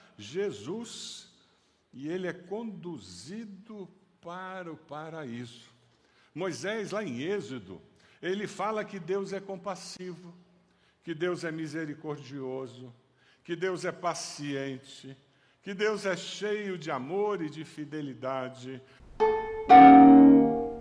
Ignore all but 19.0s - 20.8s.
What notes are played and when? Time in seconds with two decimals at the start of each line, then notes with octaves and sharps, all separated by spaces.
19.20 A4
19.69 D#3 A#3 C#4 G4 A#4 F#5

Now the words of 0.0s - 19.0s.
Jesus e ele é conduzido para o paraíso. Moisés, lá em Êxodo, ele fala que Deus é compassivo, que Deus é misericordioso, que Deus é paciente, que Deus é cheio de amor e de fidelidade,